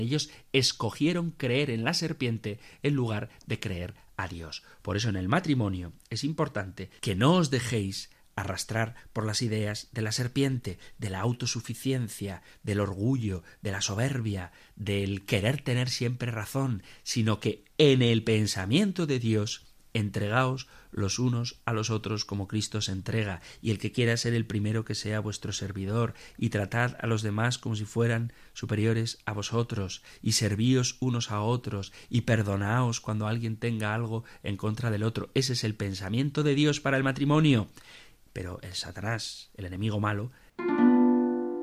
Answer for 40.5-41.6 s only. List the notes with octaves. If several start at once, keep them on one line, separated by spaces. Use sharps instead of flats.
F4
D4
B3